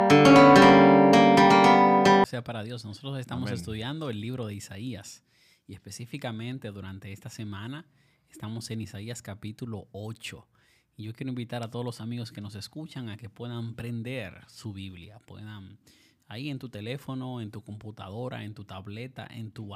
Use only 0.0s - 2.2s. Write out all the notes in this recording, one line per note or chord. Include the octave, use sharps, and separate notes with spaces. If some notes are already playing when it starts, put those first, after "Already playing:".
Already playing: G3 A#3
D3
C#4
B3
G3
A#3
A#3
G3
A#3
B3
G3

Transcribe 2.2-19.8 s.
sea para Dios. Nosotros estamos estudiando el libro de Isaías y específicamente durante esta semana estamos en Isaías capítulo 8. Y yo quiero invitar a todos los amigos que nos escuchan a que puedan prender su Biblia, puedan ahí en tu teléfono, en tu computadora, en tu tableta, en tu